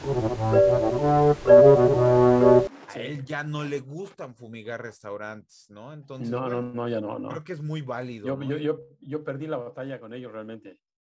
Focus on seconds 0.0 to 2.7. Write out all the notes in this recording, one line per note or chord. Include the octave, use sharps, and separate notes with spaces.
C#3 E4
B2
A2
B2
A2
G4 B4 D5
B2
A2
B2
D3 E4
B2 G4 B4 D5
C#3
B2
C#3
B2 E4
G4 B4 D5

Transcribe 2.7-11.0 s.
a él ya no le gustan fumigar restaurantes, ¿no? Entonces, no, no, no, ya no, no. Creo que es muy válido. Yo, yo, yo, yo perdí la batalla con ellos realmente.